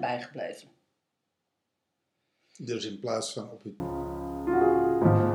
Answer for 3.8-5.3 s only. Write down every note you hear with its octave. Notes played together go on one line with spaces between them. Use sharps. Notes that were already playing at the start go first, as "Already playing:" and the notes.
Already playing: C#2 C#3 F3
F4
F#4
G#4
G#2 F3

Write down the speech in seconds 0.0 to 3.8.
bijgebleven. Dus in plaats van op uw